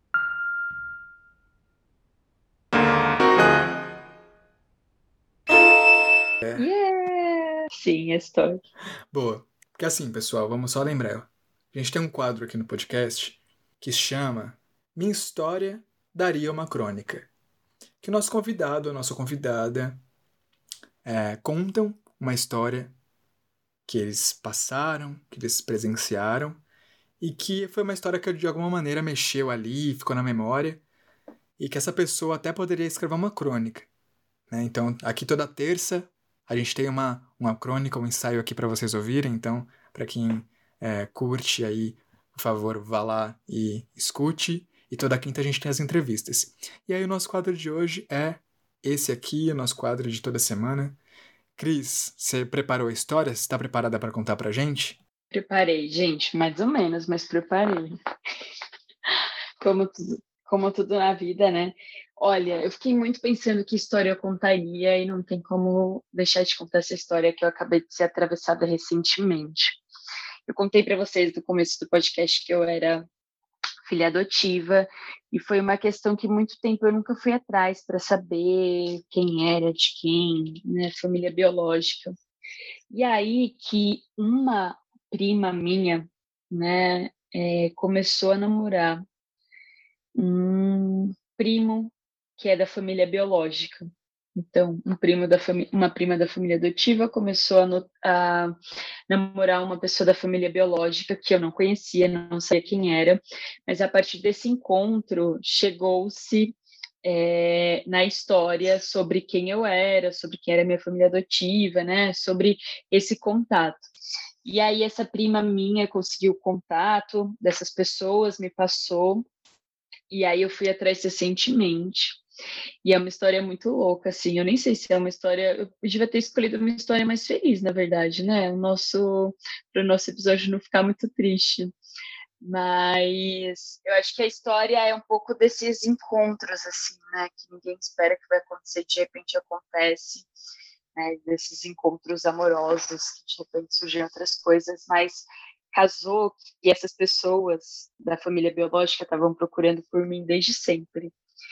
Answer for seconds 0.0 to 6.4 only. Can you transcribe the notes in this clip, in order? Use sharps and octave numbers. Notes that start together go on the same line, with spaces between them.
F6
D#2 G#2 D3 A#3
C4 D#4 F#4 A#4
D2 F3 G#4 D#5 F#6
D#4 F4 A4 E7